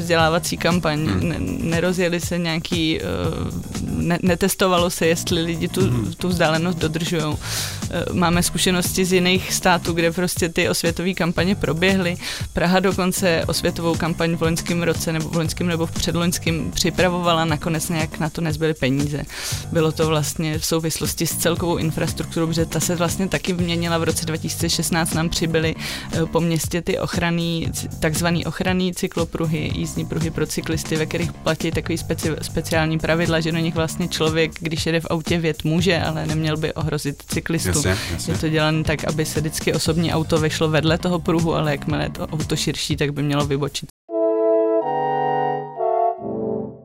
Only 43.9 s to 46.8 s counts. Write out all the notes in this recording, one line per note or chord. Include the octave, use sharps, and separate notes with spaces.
E4 A4 E5
D3 B3 G#4 F#5 G5 A#5
F#4 A4 E5 F5
E2 A2 C3 G3 A3